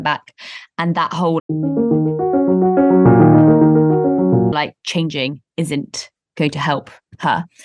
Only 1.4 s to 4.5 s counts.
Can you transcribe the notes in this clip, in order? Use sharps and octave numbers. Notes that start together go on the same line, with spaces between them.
D#3
C#4
A#3
D#3
A#4
F#4
C#4
F#3
F#4
C#4
F#3
A#2
D#3
D#4
A#3
D#3
A#4
F#4
C#4
F#3
A#2